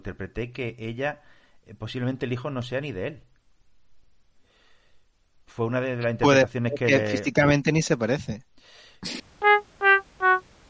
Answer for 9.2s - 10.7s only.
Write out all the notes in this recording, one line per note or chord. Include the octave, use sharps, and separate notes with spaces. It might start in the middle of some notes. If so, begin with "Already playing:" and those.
G#4
G4
F#4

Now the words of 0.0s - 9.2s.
interpreté que ella, eh, posiblemente el hijo no sea ni de él. Fue una de las Puede interpretaciones que que le- físicamente ni se parece.